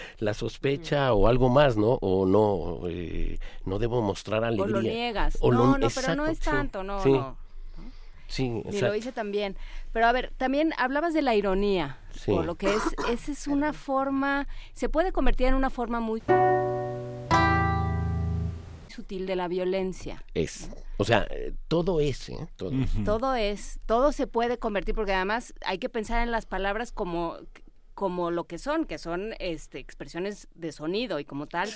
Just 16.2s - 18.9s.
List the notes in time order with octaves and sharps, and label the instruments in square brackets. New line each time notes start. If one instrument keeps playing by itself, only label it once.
[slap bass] B2 [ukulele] D4 F#4 B5
[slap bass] E2 A2 C#3 [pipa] E4 G4